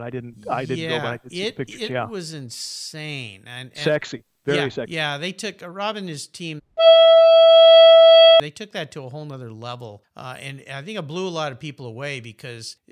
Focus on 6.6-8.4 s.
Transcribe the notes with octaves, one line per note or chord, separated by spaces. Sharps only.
E5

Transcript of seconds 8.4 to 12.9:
They took that to a whole nother level, uh, and I think it blew a lot of people away because